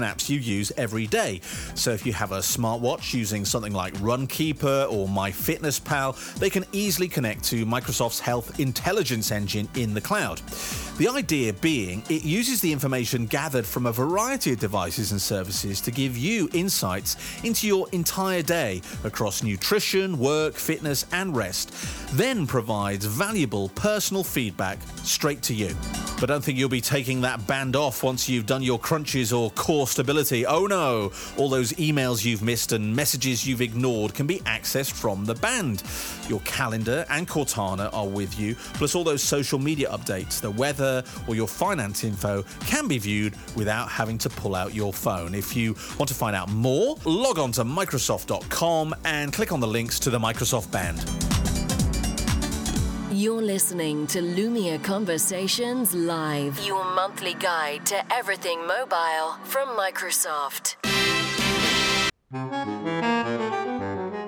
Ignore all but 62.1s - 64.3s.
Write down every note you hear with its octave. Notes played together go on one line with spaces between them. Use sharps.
C3
C#4
G#2
E3
A#3
A#2
A3
G4
B3
G2
F#3
G#3